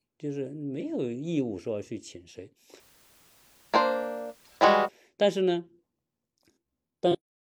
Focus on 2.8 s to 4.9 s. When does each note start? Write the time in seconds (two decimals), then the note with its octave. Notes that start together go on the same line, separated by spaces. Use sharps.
3.74 A#3 D4 C5
4.61 E3 G3 G#3 F#4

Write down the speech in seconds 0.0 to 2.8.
就是没有义务说去请谁，